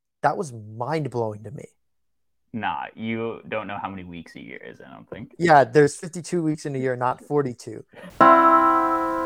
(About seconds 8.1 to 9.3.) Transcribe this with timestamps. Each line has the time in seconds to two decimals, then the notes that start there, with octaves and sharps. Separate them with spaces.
8.21 C4 E4 F5 F#5